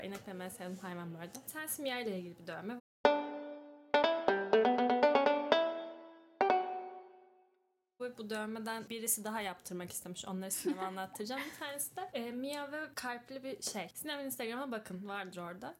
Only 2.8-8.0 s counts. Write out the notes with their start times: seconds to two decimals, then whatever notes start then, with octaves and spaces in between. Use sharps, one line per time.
3.05 D4
3.94 D4
4.04 E4
4.28 G3
4.53 A3
4.65 B3
4.78 B3
4.90 B3
5.03 D4
5.15 C#4
5.26 D4
5.52 E4
6.41 G4
6.50 F#4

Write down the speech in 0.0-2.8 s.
İnek benim en sevdiğim hayvan bu arada. Bir tanesi Mia ile ilgili bir dövme.